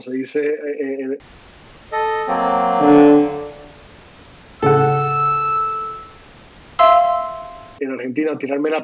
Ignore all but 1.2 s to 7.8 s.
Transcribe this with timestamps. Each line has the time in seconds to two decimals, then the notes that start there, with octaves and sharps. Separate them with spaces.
1.92 A4 D#5
2.28 F#3 A#3 C4
2.80 D3
4.62 A2 C#3 A4 F#5 E6
6.79 E5 F5 C6 E6